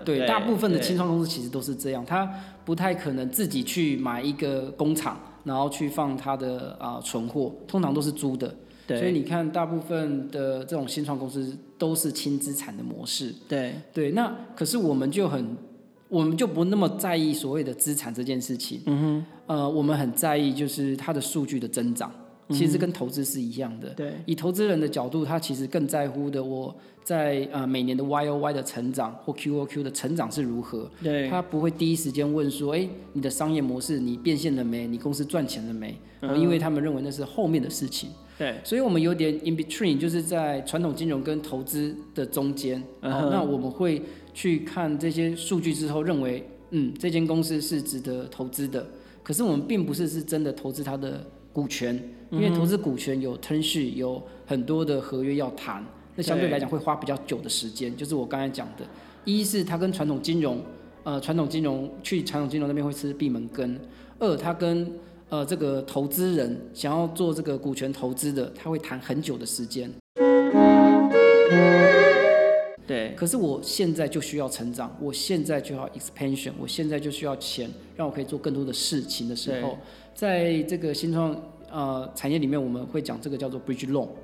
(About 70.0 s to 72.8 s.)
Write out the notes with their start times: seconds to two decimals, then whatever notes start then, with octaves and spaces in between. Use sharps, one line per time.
70.18 C#4 B4
70.52 G#3 C#4 D#4
71.13 A#4 C#5
71.49 F3 G4 C#5
71.90 G#4
72.22 D#5